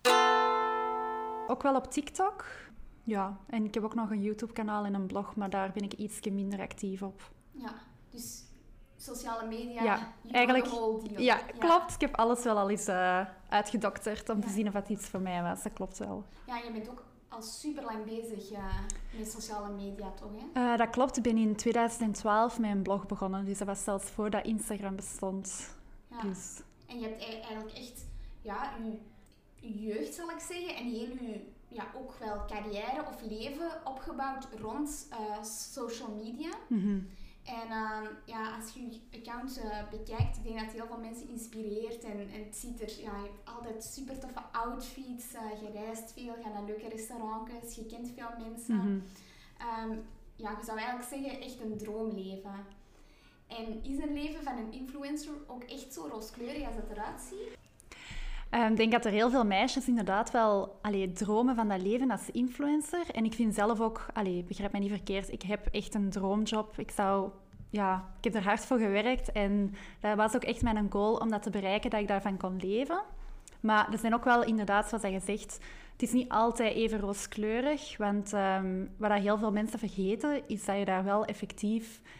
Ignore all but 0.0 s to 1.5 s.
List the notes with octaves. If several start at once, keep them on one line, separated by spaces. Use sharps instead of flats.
B3 D4 F4 A4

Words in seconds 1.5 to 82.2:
Ook wel op TikTok. Ja, en ik heb ook nog een YouTube-kanaal en een blog, maar daar ben ik iets minder actief op. Ja, dus sociale media, ja, eigenlijk, ja, klopt. Ik heb alles wel al eens uh, uitgedokterd om ja. te zien of het iets voor mij was. Dat klopt wel. Ja, je bent ook al super lang bezig uh, met sociale media, toch? Hè? Uh, dat klopt. Ik ben in 2012 met een blog begonnen. Dus dat was zelfs voordat Instagram bestond. Ja. Dus. En je hebt eigenlijk echt ja, je jeugd, zal ik zeggen, en heel je ja, ook wel carrière of leven opgebouwd rond uh, social media. Mm -hmm. En uh, ja, als je je account uh, bekijkt, ik denk dat het heel veel mensen inspireert. En, en het ziet er, ja, je hebt altijd super toffe outfits. Uh, je reist veel, gaat naar leuke restaurants, je kent veel mensen. Mm -hmm. um, ja, je zou eigenlijk zeggen, echt een droomleven. En is een leven van een influencer ook echt zo rooskleurig als het eruit ziet? Ik um, denk dat er heel veel meisjes inderdaad wel allee, dromen van dat leven als influencer. En ik vind zelf ook, begrijp mij niet verkeerd, ik heb echt een droomjob. Ik zou, ja, ik heb er hard voor gewerkt en dat was ook echt mijn goal om dat te bereiken, dat ik daarvan kon leven. Maar er zijn ook wel inderdaad, zoals je zegt, het is niet altijd even rooskleurig. Want um, wat heel veel mensen vergeten, is dat je daar wel effectief